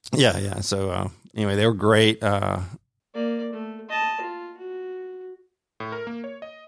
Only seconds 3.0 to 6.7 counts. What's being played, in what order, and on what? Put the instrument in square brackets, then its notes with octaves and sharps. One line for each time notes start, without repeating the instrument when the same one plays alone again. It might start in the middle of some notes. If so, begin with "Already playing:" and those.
[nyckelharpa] A#3 D5
A3
D#5 A5
F4
F#4
[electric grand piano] A2
A#4
A#3
C#5
D#5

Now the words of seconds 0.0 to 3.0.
yeah, yeah. So uh, anyway, they were great. Uh,